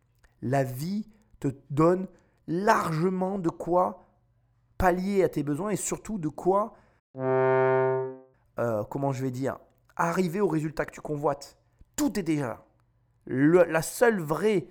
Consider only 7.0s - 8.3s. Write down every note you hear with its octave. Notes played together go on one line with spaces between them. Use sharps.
C3